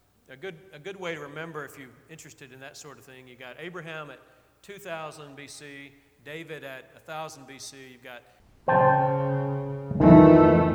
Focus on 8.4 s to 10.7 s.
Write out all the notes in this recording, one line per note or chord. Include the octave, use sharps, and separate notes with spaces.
C#3 C5 G5 A5
F2 D#3 E3 A3